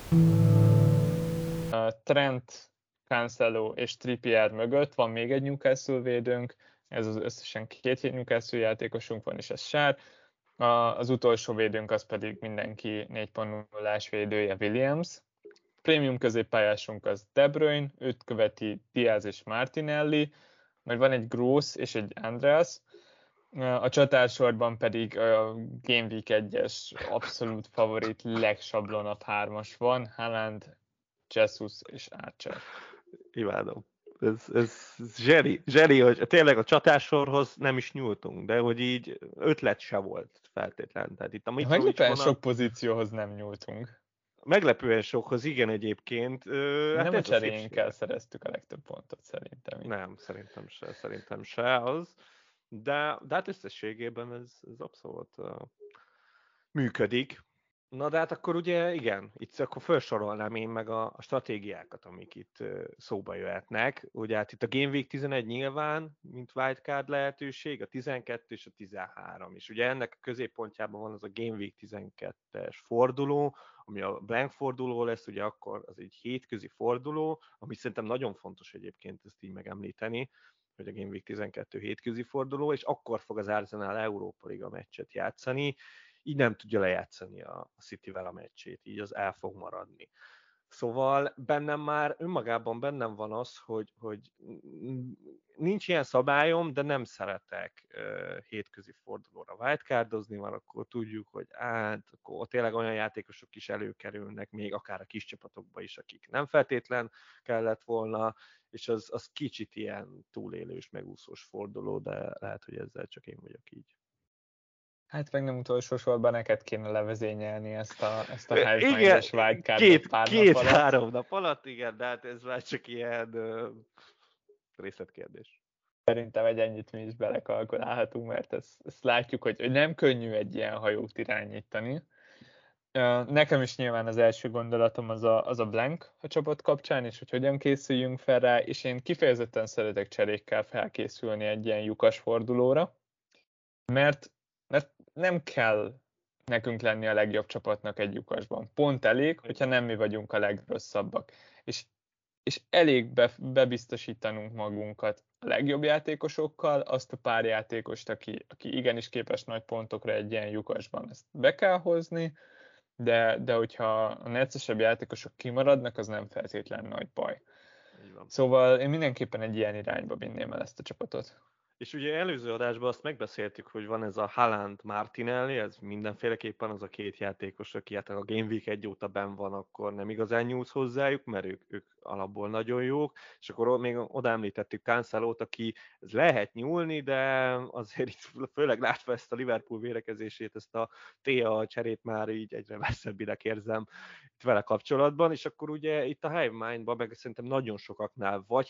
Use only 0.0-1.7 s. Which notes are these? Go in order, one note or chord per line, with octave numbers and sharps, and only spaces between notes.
A2 D3 E3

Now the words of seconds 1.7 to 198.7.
Trent, Cancelo és Trippier mögött van még egy Newcastle védőnk, ez az összesen két Newcastle játékosunk van, és ez sár. A, az utolsó védőnk az pedig mindenki 4.0-ás védője Williams. Premium középpályásunk az De Bruyne, őt követi Diaz és Martinelli, majd van egy Gross és egy Andreas, a csatársorban pedig a Game Week 1-es abszolút favorit legsablonabb hármas van, Haaland, Jesus és Archer. Imádom. Ez, ez zseri, zseri, hogy tényleg a csatársorhoz nem is nyúltunk, de hogy így ötlet se volt feltétlen. Tehát itt a Meglepően vonal... sok pozícióhoz nem nyúltunk. Meglepően sokhoz, igen egyébként. Hát nem a cserénkkel szereztük a legtöbb pontot szerintem. Nem, szerintem se, szerintem se az de, de hát összességében ez, ez abszolút uh, működik. Na de hát akkor ugye igen, itt akkor felsorolnám én meg a, a stratégiákat, amik itt uh, szóba jöhetnek. Ugye hát itt a Game Week 11 nyilván, mint wildcard lehetőség, a 12 és a 13 is. Ugye ennek a középpontjában van az a Game Week 12-es forduló, ami a blank forduló lesz, ugye akkor az egy hétközi forduló, ami szerintem nagyon fontos egyébként ezt így megemlíteni, hogy a Game Week 12 hétközi forduló, és akkor fog az Arsenal Európa Liga meccset játszani, így nem tudja lejátszani a City-vel a meccsét, így az el fog maradni. Szóval bennem már önmagában bennem van az, hogy, hogy nincs ilyen szabályom, de nem szeretek uh, hétközi fordulóra wildcardozni, mert akkor tudjuk, hogy hát akkor tényleg olyan játékosok is előkerülnek, még akár a kis csapatokba is, akik nem feltétlen kellett volna, és az, az kicsit ilyen túlélős, megúszós forduló, de lehet, hogy ezzel csak én vagyok így. Hát meg nem utolsó sorban neked kéne levezényelni ezt a, ezt a házmányos vágykárdat két, pár két, nap három nap alatt, igen, de hát ez már csak ilyen uh, részletkérdés. Szerintem egy ennyit mi is belekalkulálhatunk, mert ezt, ezt látjuk, hogy, hogy nem könnyű egy ilyen hajót irányítani. Nekem is nyilván az első gondolatom az a, az a blank a csapat kapcsán, és hogy hogyan készüljünk fel rá, és én kifejezetten szeretek cserékkel felkészülni egy ilyen lyukas fordulóra, mert, mert nem kell nekünk lenni a legjobb csapatnak egy lyukasban. Pont elég, hogyha nem mi vagyunk a legrosszabbak. És, és elég be, bebiztosítanunk magunkat a legjobb játékosokkal, azt a pár játékost, aki, aki igenis képes nagy pontokra egy ilyen lyukasban. Ezt be kell hozni, de, de hogyha a neccesebb játékosok kimaradnak, az nem feltétlen nagy baj. Szóval én mindenképpen egy ilyen irányba vinném el ezt a csapatot. És ugye előző adásban azt megbeszéltük, hogy van ez a Haaland Martinelli, ez mindenféleképpen az a két játékos, aki hát a Game Week egy óta ben van, akkor nem igazán nyúlsz hozzájuk, mert ők, ők alapból nagyon jók, és akkor még oda említettük Cancelót, aki ez lehet nyúlni, de azért itt főleg látva ezt a Liverpool vérekezését, ezt a TA cserét már így egyre veszebbinek érzem itt vele kapcsolatban, és akkor ugye itt a Hive Mind-ban meg szerintem nagyon sokaknál vagy